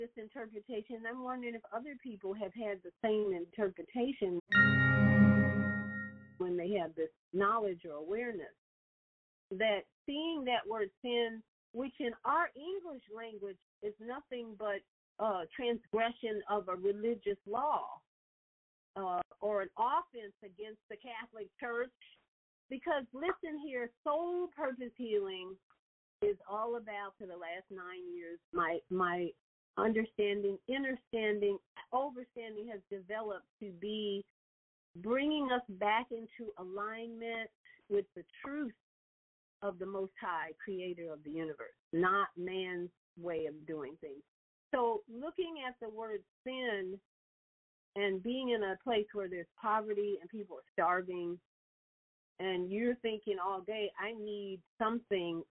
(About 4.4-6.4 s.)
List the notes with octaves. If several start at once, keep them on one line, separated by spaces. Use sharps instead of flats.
G2 C3 G#3 F6 A#6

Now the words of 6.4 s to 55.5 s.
when they have this knowledge or awareness that seeing that word sin, which in our English language is nothing but uh, transgression of a religious law uh, or an offense against the Catholic Church. Because listen here, soul purpose healing is all about for the last nine years. My my understanding, understanding, overstanding has developed to be bringing us back into alignment with the truth of the Most High, Creator of the universe, not man's way of doing things. So looking at the word sin and being in a place where there's poverty and people are starving and you're thinking all day, I need something,